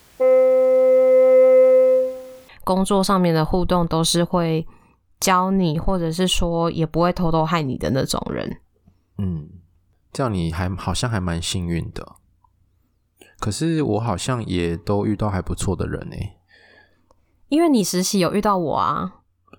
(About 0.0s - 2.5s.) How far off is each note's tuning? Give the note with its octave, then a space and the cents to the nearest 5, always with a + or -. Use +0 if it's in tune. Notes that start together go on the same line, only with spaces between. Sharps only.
C4 -25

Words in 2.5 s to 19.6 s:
工作上面的互动都是会教你，或者是说也不会偷偷害你的那种人。嗯，这样你还好像还蛮幸运的。可是我好像也都遇到还不错的人呢，因为你实习有遇到我啊。